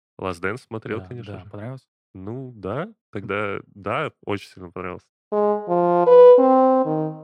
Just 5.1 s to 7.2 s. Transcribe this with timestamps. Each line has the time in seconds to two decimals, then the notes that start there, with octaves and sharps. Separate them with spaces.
5.32 G#3
5.68 F3
6.07 B4
6.38 C4
6.86 D#3